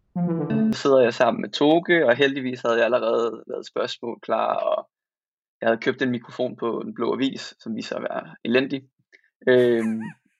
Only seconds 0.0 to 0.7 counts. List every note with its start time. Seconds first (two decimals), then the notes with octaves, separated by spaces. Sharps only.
0.16 F3
0.27 E3
0.39 D3
0.50 C#3 A3